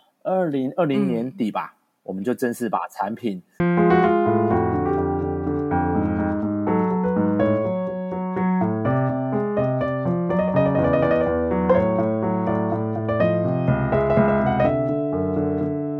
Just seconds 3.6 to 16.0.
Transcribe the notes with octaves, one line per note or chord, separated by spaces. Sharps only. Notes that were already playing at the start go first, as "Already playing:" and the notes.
Already playing: F3
G#3 F4
F#4
G#3 F4
A2
F2 F#4
D3
G4
F2
D3
D3
F2
G#2
G#2
G#2
F#3 A4
F#3
B4
G#2
A2 C#5
F#3
F#3
F#3
F#3
A2
C3 D5
C3
G#3
C3 D#5
C3 D5
F3 D5
F#3 D5
D#5
D5
C#3 D#5
D5
E2 D#5
D5
D#5
E2 D5
D#5
D5
E2
F#3
C5
A2 C#5
A2
F#3
A2 D5
A2
A2
D5
F3 D#5
C3
C#2
G#3 E5
E5
C#2
E5
C3
F#5
D#5
D3 E5
D3
F#2
D3
D3